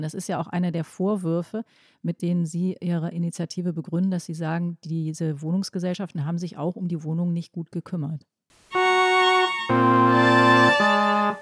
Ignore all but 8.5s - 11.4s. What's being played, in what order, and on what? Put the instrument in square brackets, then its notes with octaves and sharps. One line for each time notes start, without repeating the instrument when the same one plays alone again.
[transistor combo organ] F#4 [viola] A#5 C#6
[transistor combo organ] A#2 C4
[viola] D5 A5
[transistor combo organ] G#3